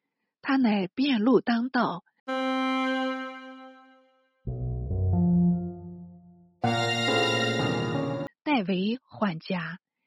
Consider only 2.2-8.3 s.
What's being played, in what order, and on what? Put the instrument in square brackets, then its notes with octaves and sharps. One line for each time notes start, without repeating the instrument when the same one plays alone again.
[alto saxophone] C4
[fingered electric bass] B1
F#2
F3
[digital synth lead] A#2 [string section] F5 F6 A#6 [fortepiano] F#5
[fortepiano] A2 [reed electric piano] C#4 G#4 C5
[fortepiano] E2 G2 D#3
[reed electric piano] B2 D3 C#4